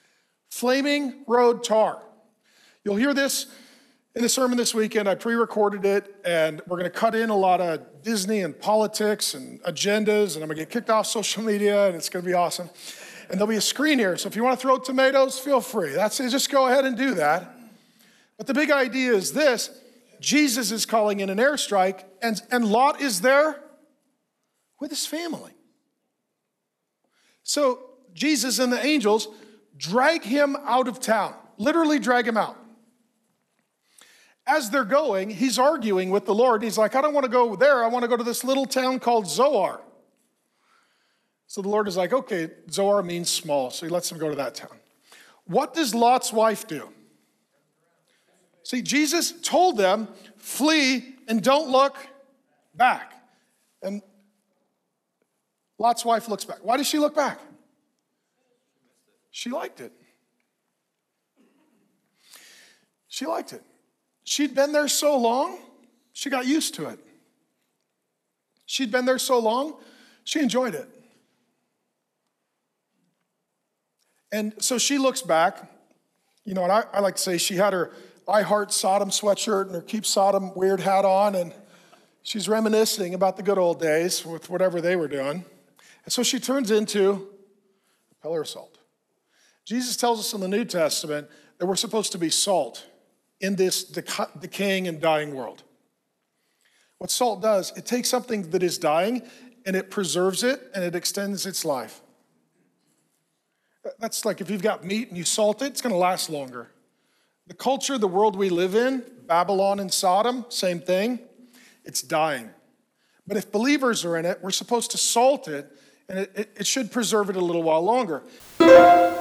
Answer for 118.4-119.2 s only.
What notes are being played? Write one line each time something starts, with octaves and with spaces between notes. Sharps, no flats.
E4
C5
F5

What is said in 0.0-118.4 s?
Flaming road tar. You'll hear this in the sermon this weekend. I pre recorded it, and we're going to cut in a lot of Disney and politics and agendas, and I'm going to get kicked off social media, and it's going to be awesome. And there'll be a screen here, so if you want to throw tomatoes, feel free. That's just go ahead and do that. But the big idea is this Jesus is calling in an airstrike, and, and Lot is there with his family. So Jesus and the angels drag him out of town, literally drag him out. As they're going, he's arguing with the Lord. He's like, I don't want to go there. I want to go to this little town called Zoar. So the Lord is like, okay, Zoar means small. So he lets him go to that town. What does Lot's wife do? See, Jesus told them, flee and don't look back. And Lot's wife looks back. Why does she look back? She liked it. She liked it. She'd been there so long, she got used to it. She'd been there so long, she enjoyed it. And so she looks back, you know, and I, I like to say she had her I Heart Sodom sweatshirt and her Keep Sodom weird hat on, and she's reminiscing about the good old days with whatever they were doing. And so she turns into a pillar of salt. Jesus tells us in the New Testament that we're supposed to be salt in this decaying and dying world. What salt does, it takes something that is dying and it preserves it and it extends its life. That's like if you've got meat and you salt it, it's going to last longer. The culture, the world we live in, Babylon and Sodom, same thing, it's dying. But if believers are in it, we're supposed to salt it, and it, it, should preserve it a little while longer.